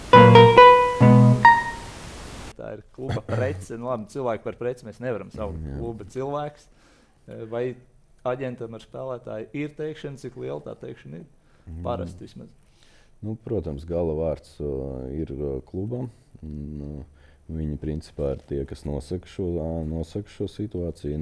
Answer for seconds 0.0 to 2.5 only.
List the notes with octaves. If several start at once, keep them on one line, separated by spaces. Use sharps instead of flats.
A#2 F#3 A#3 B4
A#4
B4
B2 G#3 B3
A#5